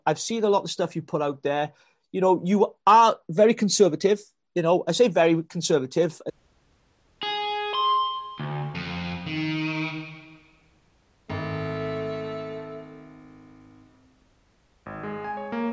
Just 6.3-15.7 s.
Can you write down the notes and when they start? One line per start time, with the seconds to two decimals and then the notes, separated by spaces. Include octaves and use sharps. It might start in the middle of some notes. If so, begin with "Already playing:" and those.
7.23 G#4
7.74 C6
8.40 D2
8.75 F2
9.26 D#3
11.30 G#1 A3
14.86 G#1
15.03 G#3
15.24 G#5
15.37 C#5
15.52 A#3